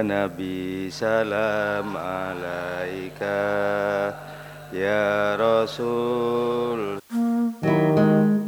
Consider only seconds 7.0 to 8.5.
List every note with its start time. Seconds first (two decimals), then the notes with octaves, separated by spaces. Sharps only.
7.11 A#3
7.63 D#3 F#3 E4 G4
7.97 G#3